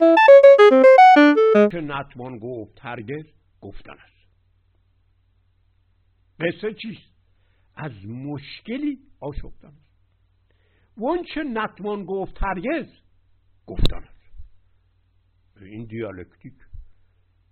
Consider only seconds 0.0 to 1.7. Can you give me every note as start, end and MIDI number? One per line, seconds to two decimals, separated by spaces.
0.01 0.15 64
0.17 0.24 81
0.28 0.37 73
0.43 0.53 73
0.59 0.70 68
0.71 0.80 60
0.84 0.94 72
0.98 1.14 78
1.16 1.31 62
1.37 1.54 69
1.54 1.65 56